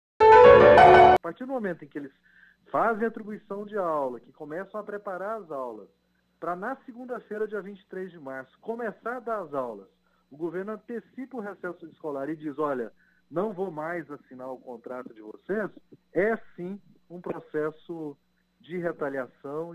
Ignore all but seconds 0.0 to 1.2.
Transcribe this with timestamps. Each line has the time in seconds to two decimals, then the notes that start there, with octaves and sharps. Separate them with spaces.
0.20 A4
0.32 B4
0.44 D2 C#5
0.60 D2 D5
0.77 D2 F#5
0.94 F#5